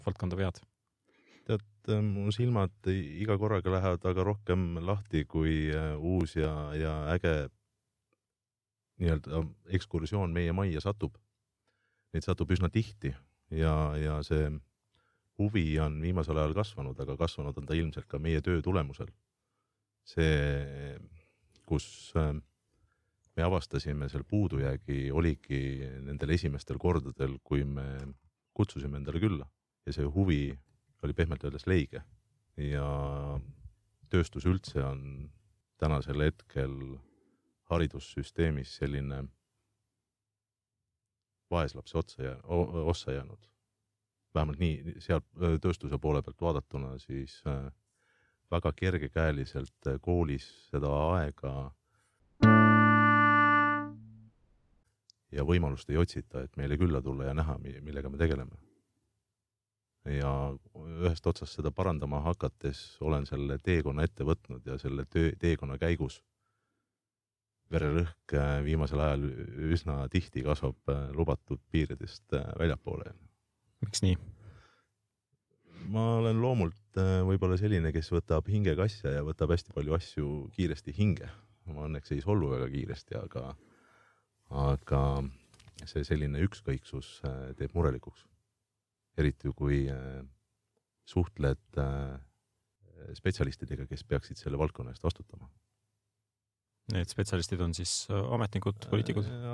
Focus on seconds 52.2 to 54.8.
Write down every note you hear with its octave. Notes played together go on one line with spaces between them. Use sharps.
A2 D4